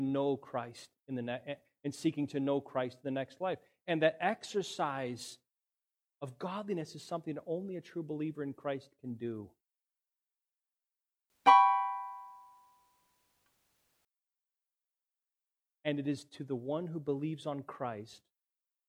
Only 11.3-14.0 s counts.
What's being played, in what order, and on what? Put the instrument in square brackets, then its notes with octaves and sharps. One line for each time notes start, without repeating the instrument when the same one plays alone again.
[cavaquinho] G5 B5 C#6